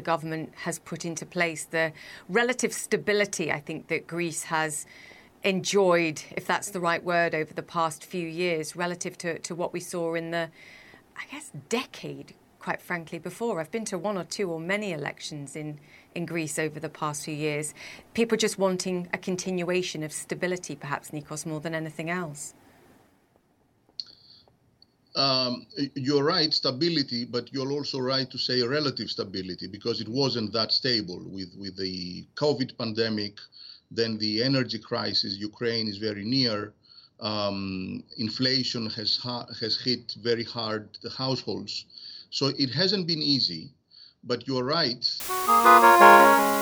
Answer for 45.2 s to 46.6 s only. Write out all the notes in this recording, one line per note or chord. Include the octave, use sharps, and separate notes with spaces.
F#4
A#3 G#4
F4 G#4 B4
F4 A#4 C#5
G#3 A#4 C#5
C#4
G#3